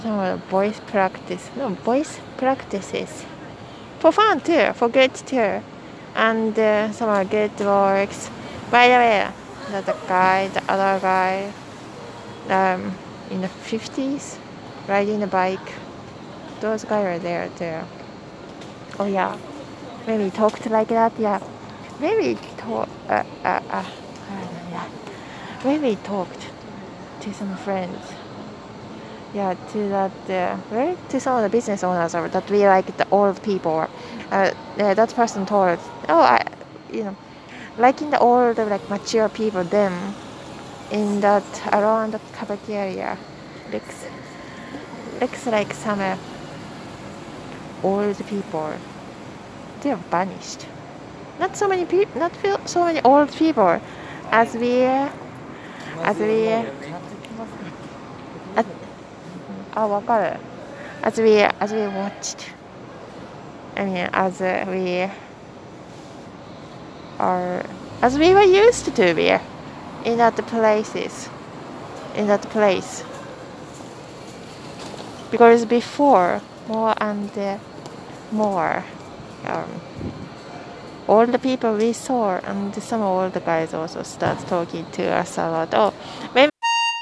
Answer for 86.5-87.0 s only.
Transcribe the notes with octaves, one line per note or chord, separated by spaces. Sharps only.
A#5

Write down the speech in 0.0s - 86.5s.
some voice practice. No, voice practices for fun too, for good too, and uh, some good works. By the way, the, the guy, the other guy, um, in the fifties, riding a bike. Those guys are there too. Oh yeah, when we talked like that, yeah. We talk, uh, uh, uh, yeah. We talked to some friends yeah, to that, uh, well, to some of the business owners or that we like the old people. Uh, yeah, that person told, oh, I, you know, liking the old, like mature people, them in that around the cafeteria looks looks like some old people. They are vanished. Not so many people, not so many old people as we, as we, as, oh, as we, as we watched. I mean, as we are, as we were used to be in other places, in that place. Because before, more and uh, more, um, all the people we saw and some old guys also start talking to us a lot. Oh, when